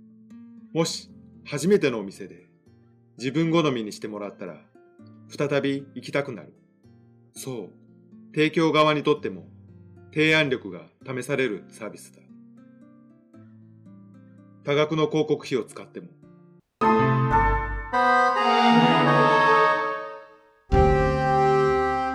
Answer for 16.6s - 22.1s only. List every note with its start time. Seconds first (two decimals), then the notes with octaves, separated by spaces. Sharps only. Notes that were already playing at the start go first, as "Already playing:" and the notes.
16.81 A3 E4 A5 C6 D#6
16.99 C3
17.31 G1 D4 A4
17.93 B3 C5 B5
18.36 A#3 G#4 F5 F#5 A#5
18.70 D3 E3 B3
19.06 D#4 A4 C#5 D#5
20.72 D2 C4 C#4 G4